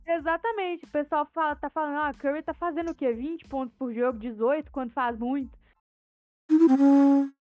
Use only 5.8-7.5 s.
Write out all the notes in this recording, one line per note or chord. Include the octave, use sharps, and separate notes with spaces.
D#4
E4
C4
C#4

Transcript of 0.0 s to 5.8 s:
Exatamente. O pessoal fala, tá falando, ah, Curry tá fazendo o quê? 20 pontos por jogo, 18, quando faz muito.